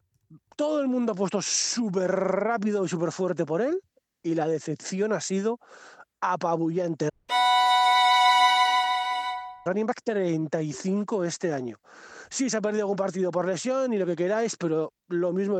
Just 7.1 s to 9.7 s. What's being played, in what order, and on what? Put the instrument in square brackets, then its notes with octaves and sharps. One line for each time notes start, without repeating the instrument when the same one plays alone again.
[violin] F#5 B5